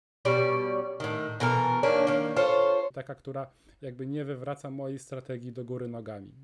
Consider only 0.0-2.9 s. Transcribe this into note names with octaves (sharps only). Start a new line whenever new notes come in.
B2 G3 C#4 D5
A2 D#3
B2 E3 A4 A#4
D#3 A#3 C#4 D4
D#3 A#3
F4 A4 C5 C#5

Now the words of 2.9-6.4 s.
taka, która jakby nie wywraca mojej strategii do góry nogami.